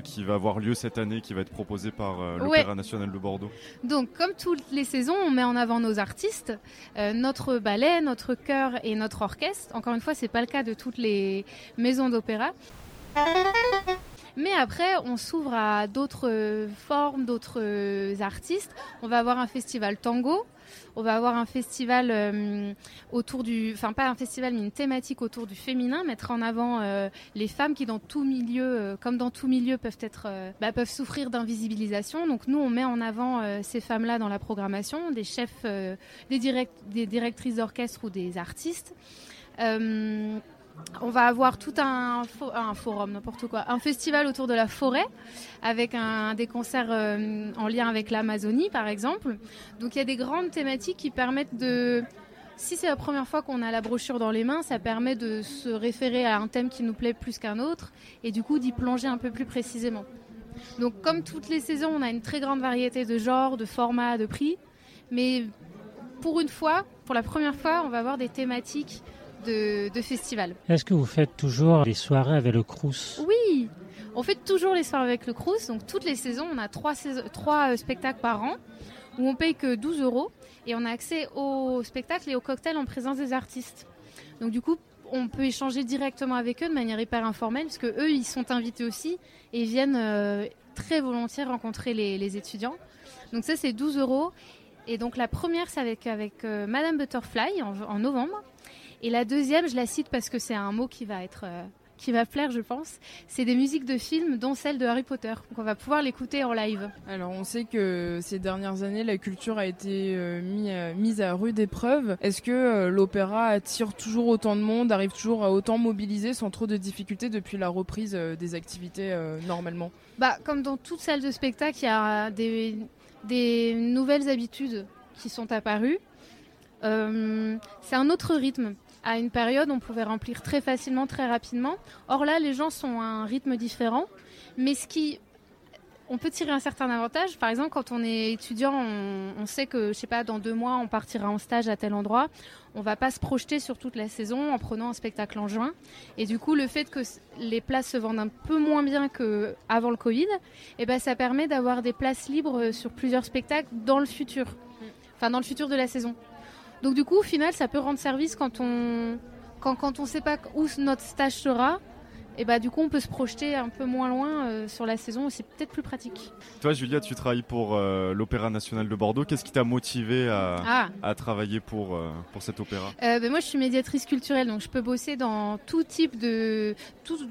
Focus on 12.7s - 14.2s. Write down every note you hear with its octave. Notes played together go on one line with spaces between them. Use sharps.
D4
E4
F#4
G4
A#4
B4
G4
F#4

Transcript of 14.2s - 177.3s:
mais après, on s'ouvre à d'autres formes, d'autres artistes. On va avoir un festival tango. On va avoir un festival euh, autour du, enfin pas un festival, mais une thématique autour du féminin, mettre en avant euh, les femmes qui dans tout milieu, euh, comme dans tout milieu, peuvent être, bah, peuvent souffrir d'invisibilisation. Donc nous, on met en avant ces femmes-là dans la programmation, des chefs, des directrices d'orchestre ou des artistes. On va avoir tout un forum, n'importe quoi, un festival autour de la forêt, avec un, des concerts euh, en lien avec l'Amazonie, par exemple. Donc il y a des grandes thématiques qui permettent de... Si c'est la première fois qu'on a la brochure dans les mains, ça permet de se référer à un thème qui nous plaît plus qu'un autre, et du coup d'y plonger un peu plus précisément. Donc comme toutes les saisons, on a une très grande variété de genres, de formats, de prix, mais pour une fois, pour la première fois, on va avoir des thématiques de, de festivals. Est-ce que vous faites toujours des soirées avec le Crous Oui, on fait toujours les soirées avec le Crous. Donc toutes les saisons, on a trois, saisons- trois euh, spectacles par an où on paye que 12 euros et on a accès au spectacle et au cocktail en présence des artistes. Donc du coup, on peut échanger directement avec eux de manière hyper informelle, parce que eux, ils sont invités aussi et viennent euh, très volontiers rencontrer les, les étudiants. Donc ça, c'est 12 euros. Et donc la première, c'est avec, avec euh, Madame Butterfly en, en novembre. Et la deuxième, je la cite parce que c'est un mot qui va être euh, qui va plaire, je pense. C'est des musiques de films, dont celle de Harry Potter. Donc on va pouvoir l'écouter en live. Alors on sait que ces dernières années, la culture a été euh, mis, euh, mise à rude épreuve. Est-ce que euh, l'opéra attire toujours autant de monde, arrive toujours à autant mobiliser sans trop de difficultés depuis la reprise des activités normalement? Bah, comme dans toute salle de spectacle, il y a des, des nouvelles habitudes qui sont apparues. C'est un autre rythme. À une période, on pouvait remplir très facilement, très rapidement. Or là, les gens sont à un rythme différent. Mais ce qui, on peut tirer un certain avantage. Par exemple, quand on est étudiant, on, sait que, je sais pas, dans deux mois, on partira en stage à tel endroit. On va pas se projeter sur toute la saison en prenant un spectacle en juin. Et du coup, le fait que les places se vendent un peu moins bien qu'avant le Covid, eh ben, ça permet d'avoir des places libres sur plusieurs spectacles dans le futur. Enfin, dans le futur de la saison. Donc du coup, au final, ça peut rendre service quand on quand, quand on sait pas où notre stage sera. Et bah du coup, on peut se projeter un peu moins loin euh, sur la saison, c'est peut-être plus pratique. Toi, Julia, tu travailles pour euh, l'Opéra National de Bordeaux. Qu'est-ce qui t'a motivé à, Ah. à travailler pour, euh, pour cet opéra? Ben moi, je suis médiatrice culturelle, donc je peux bosser dans tout type de tout,